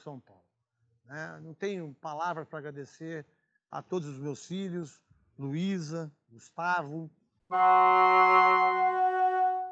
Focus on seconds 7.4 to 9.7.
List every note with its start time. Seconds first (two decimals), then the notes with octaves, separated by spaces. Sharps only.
7.53 F#3 F#4 C6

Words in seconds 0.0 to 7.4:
São Paulo. Né? Não tenho palavras para agradecer a todos os meus filhos, Luísa, Gustavo,